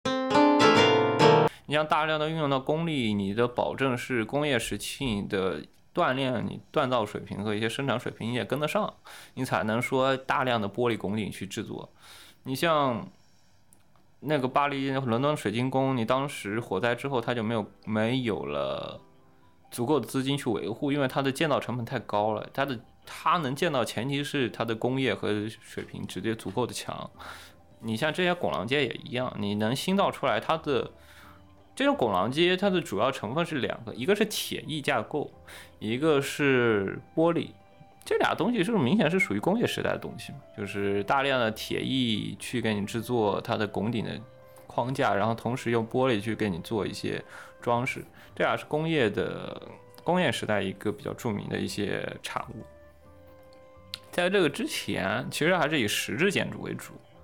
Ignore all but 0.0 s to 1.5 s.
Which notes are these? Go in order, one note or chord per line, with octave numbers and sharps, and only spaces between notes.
C4
G#3 D4
E3 A3 E4 F4 E5 F5
A2 C3 B3 A#4 F5
B2 D#3 F3 G3 A3 A#3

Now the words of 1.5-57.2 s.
你像大量的运用到功力，你的保证是工业时期你的锻炼、你锻造水平和一些生产水平你也跟得上，你才能说大量的玻璃拱顶去制作。你像那个巴黎、伦敦水晶宫，你当时火灾之后，它就没有没有了足够的资金去维护，因为它的建造成本太高了。它的它能建造，前提是它的工业和水平直接足够的强。你像这些拱廊街也一样，你能新造出来它的这种拱廊街，它的主要成分是两个，一个是铁艺架构，一个是玻璃。这俩东西是不是明显是属于工业时代的东西嘛？就是大量的铁艺去给你制作它的拱顶的框架，然后同时用玻璃去给你做一些装饰，这俩是工业的工业时代一个比较著名的一些产物。在这个之前，其实还是以石质建筑为主。